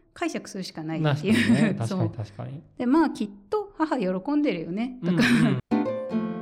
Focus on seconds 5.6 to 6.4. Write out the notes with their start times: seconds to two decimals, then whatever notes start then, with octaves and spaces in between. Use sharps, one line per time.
5.71 A3 B3 D4 D#4 F4 G4
5.85 C5 D5
6.09 D#2 F3 A3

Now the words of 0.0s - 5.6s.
解釈するしかないっていう。。確かに。確かに。で、まあきっと母喜んでるよね、とか、